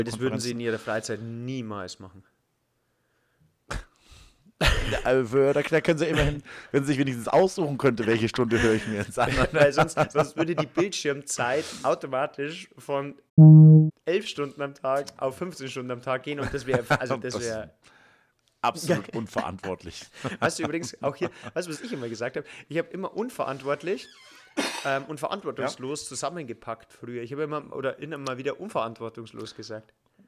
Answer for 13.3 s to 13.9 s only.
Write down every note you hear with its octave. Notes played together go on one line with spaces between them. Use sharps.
D#3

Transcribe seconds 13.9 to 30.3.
11 Stunden am Tag auf 15 Stunden am Tag gehen und das wäre, also Das- wäre, Absolut unverantwortlich. weißt du übrigens auch hier, weißt du, was ich immer gesagt habe? Ich habe immer unverantwortlich ähm, und verantwortungslos zusammengepackt früher. Ich habe immer, oder immer wieder unverantwortungslos gesagt.